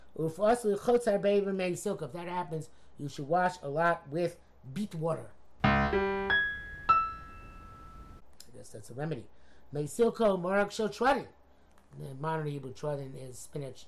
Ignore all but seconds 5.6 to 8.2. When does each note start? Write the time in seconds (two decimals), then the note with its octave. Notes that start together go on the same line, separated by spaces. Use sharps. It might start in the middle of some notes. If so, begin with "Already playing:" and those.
5.64 C#2
5.93 G3
6.30 G#6
6.89 E6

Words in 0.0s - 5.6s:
If that happens, you should wash a lot with beet water.